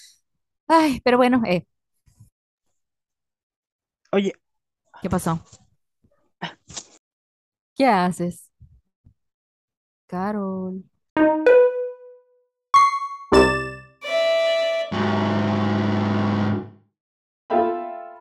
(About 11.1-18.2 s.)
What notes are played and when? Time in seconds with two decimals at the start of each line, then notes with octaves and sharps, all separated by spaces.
11.17 D#4
11.46 B4
12.74 C#6 C7
13.32 C2 C3 D5 A6 E7
14.03 D5 E5
14.92 G#2 F#3
17.50 F4 A4 E5 F5 G5 B5